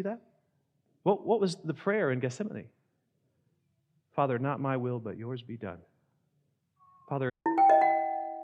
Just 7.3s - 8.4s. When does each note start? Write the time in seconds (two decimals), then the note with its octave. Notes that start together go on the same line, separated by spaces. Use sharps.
7.46 E4
7.58 G5
7.70 D#5
7.81 F#5